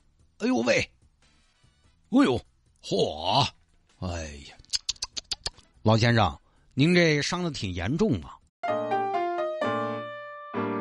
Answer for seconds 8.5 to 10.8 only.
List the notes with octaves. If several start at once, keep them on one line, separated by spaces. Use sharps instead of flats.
F5
A#2 A3 D4 D#5
G4 G5
F4 F5
D#5
A#2 A3 D4 D5
A2 G3 A#3 D4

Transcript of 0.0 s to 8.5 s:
哎呦喂！哎呦，嚯！哎呀，老先生，您这伤的挺严重啊。